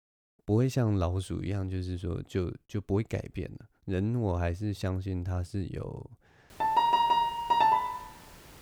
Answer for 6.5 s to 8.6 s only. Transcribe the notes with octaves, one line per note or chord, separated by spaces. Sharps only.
A5
A#5
A#5
A#5
A#5
A5
B5